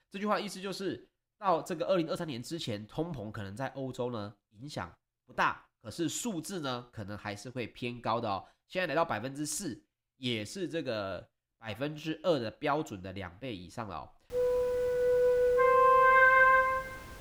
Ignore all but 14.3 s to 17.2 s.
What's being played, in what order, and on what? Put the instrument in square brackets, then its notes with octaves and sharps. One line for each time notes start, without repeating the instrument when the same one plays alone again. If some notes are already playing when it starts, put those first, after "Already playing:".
[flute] B4
[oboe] C5